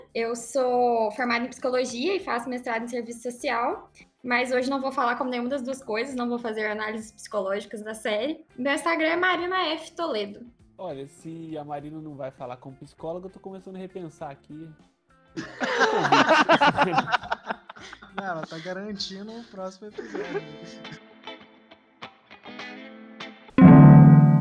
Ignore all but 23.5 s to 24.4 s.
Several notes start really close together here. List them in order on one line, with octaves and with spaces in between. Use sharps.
C4 F#3 E3 A3 D3